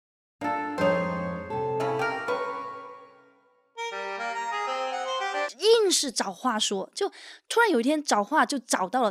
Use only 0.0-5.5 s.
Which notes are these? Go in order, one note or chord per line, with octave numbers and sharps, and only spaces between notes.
A#3 D4 F4 A4
F2 G#3 D#4 C5 C#5
C3 A4
C#3 C#4 E4
G4 A#4
C#4 B4 C#6
A#4
G3
A#3
A#5
G#4
C4
F#5
C5
G4
D4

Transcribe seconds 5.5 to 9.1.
硬是找话说，就突然有一天找话就找到了。